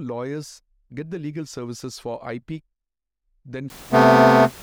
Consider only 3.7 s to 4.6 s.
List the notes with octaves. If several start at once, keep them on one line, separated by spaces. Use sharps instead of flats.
C3 A3 B3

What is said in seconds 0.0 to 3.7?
lawyers, get the legal services for IP, then